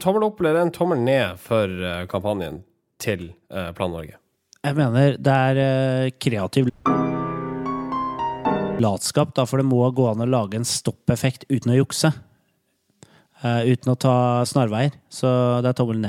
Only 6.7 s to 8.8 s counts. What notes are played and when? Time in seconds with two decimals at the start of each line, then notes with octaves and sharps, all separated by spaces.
6.85 C3 E3 G#3 B3 D6
7.66 C#6
7.92 C6
8.19 A#5
8.45 G2 D#3 G#3 B3 A5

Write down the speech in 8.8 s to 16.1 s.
latskap, da, for det må gå an å lage en stoppeffekt uten å jukse. Eh, uten å ta snarveier. Så det er tommelen